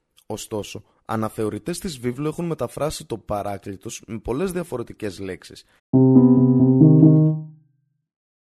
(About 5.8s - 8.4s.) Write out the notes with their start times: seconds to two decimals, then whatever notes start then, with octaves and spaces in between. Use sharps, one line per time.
5.93 C3
6.15 B3
6.37 C3
6.59 C3
6.80 D#3
7.02 D#3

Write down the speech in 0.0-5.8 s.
Ωστόσο, αναθεωρητές της βίβλου έχουν μεταφράσει το παράκλητος με πολλές διαφορετικές λέξεις,